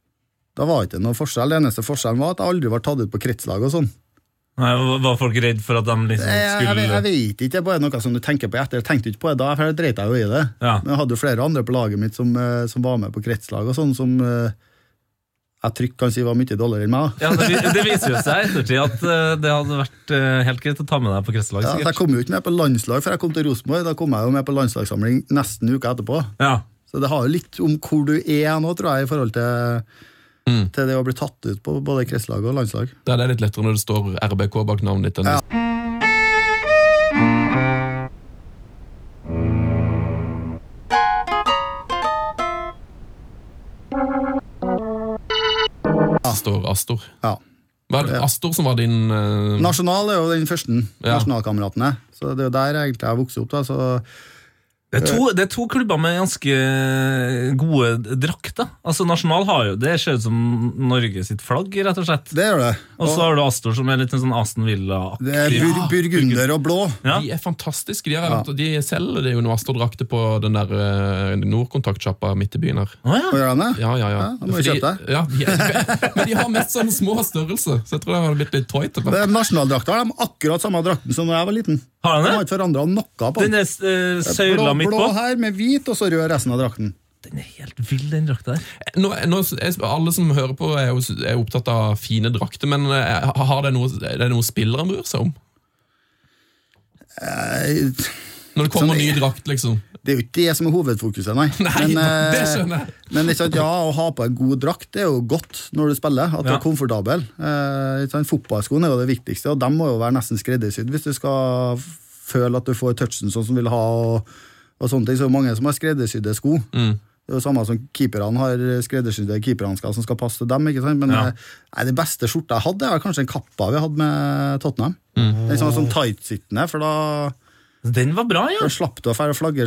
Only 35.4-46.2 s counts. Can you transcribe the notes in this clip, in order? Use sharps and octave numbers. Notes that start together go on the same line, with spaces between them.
A#3
A4
D#5
A#2 D4
C3
E2 A2
A#4 F#5 G#5 C6
F4 G#4
C#5 A#5 B5 D#6
F4 C5
D#5 A5
F4 E5
C4 C#4
F#3 B3
A3
A4 B5 F#6
D#3 E3 G#3 D4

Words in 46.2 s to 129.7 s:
hvis det står Astor. Ja. Var det Astor som var din uh... Nasjonal er jo den første. Ja. Nasjonalkameratene. Så det er jo der egentlig jeg har vokst opp. da, så Det, er to, det er to klubber med ganske gode drakter. Altså Nasjonal har jo Det ser ut som Norge sitt flagg, rett og slett. Det gjør det. Og så har du Astor, som er litt en sånn Aston Villa-aktig. Det er bur burgunder og blå. Ja. De er fantastiske. De, har, de selger det jo noe Astor-drakter på den der uh, Nordkontakt-sjappa midt i byen her. Å ja. Gjør de det? Ja, ja, ja. Ja, da må vi Fordi- kjøpe det. Ja, de er, men de har mest sånn små størrelser, så jeg tror det har blitt litt toy til Det er Nasjonaldrakta har de akkurat samme drakten som da jeg var liten. Har De han har ikke forandra noe på Den den. er uh, Blå, på. blå her med hvit, og så rød resten av drakten. Den er helt vill, den drakta der. Nå, nå, alle som hører på, er jo er opptatt av fine drakter, men eh, har det noe, er det noe spillerne bryr seg om? Eh, Når det kommer Sånn, ny drakt, liksom? Det er jo ikke det som er hovedfokuset, nei. Nei, men, det skjønner jeg. Men sant, ja, å ha på en god drakt det er jo godt når du spiller. At du er komfortabel. Eh, Fotballskoene er jo det viktigste, og de må jo være nesten skreddersydd hvis du skal føle at du får touchen sånn som du vil ha. og, og sånne ting, så er det mange som har skreddersydde sko. Mm. Det er jo samme som keeperne har skreddersydde keeperhansker som skal passe til dem. ikke sant? Men Ja. eh, nei, det beste skjorta jeg hadde, er kanskje en kappa vi hadde med Tottenham. Mm. Den som var sånn tightsittende, for da, Den var bra, ja. da slapp du å fære flagger.